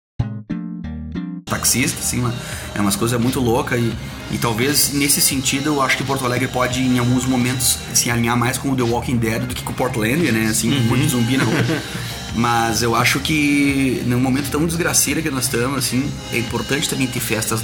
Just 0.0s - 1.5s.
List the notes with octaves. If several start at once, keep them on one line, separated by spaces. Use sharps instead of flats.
A2 C3 G#3
F3 A3 A#3 D4
D#2 G3 A#3
F3 G3 C4 D4